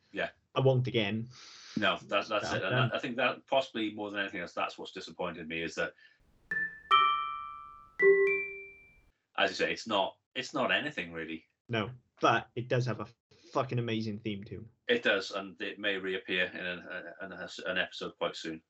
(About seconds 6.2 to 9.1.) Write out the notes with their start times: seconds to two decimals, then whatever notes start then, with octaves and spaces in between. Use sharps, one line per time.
6.51 A6
6.91 D6 E6 A#6 D7 G7
7.99 G4 B6
8.27 D7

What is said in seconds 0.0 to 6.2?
Yeah. I won't again. No, that's that's it. And I think that possibly more than anything else, that's what's disappointed me is that,